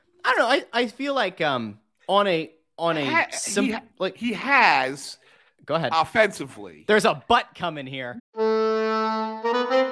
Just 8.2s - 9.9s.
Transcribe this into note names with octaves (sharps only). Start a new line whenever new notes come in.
A3 A4
A#3 A#4
B3 B4
C4 C5